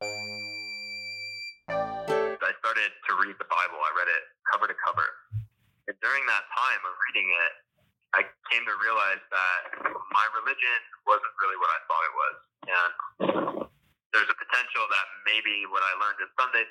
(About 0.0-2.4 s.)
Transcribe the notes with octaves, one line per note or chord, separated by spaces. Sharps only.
G#2 D7
A1 D5 G5
A3 G4 A4 C#5